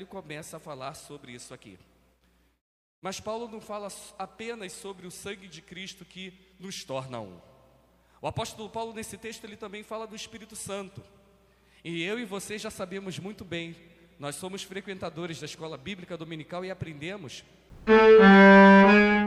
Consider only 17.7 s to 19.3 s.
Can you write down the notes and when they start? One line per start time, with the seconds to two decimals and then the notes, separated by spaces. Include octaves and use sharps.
17.90 A3
18.23 G3
18.89 G#3